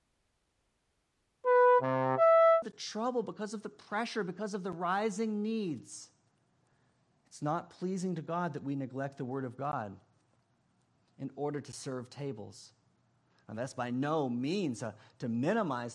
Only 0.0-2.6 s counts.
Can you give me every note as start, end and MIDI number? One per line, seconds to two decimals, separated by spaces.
1.46 1.80 71
1.81 2.15 48
2.18 2.56 76